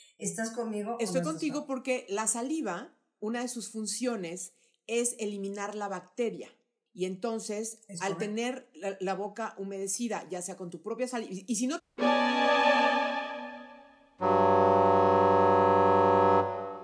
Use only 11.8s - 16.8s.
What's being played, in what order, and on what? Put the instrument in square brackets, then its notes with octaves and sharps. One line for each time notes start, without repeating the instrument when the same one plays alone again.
[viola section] B3 C#4 D5 D#5 G#5 A5
[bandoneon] G2 F#3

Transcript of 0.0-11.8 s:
¿Estás conmigo? no Estoy estás contigo porque la saliva, una de sus funciones es eliminar la bacteria. Y entonces, Es al correcto. tener la, la boca humedecida, ya sea con tu propia saliva, y, y si no